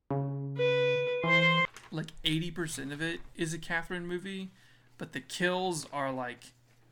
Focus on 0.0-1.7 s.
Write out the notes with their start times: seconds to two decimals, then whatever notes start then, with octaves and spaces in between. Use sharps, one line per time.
0.11 C#3
0.57 B4
1.24 E3 C5 C6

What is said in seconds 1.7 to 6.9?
like 80% of it is a Catherine movie, but the kills are like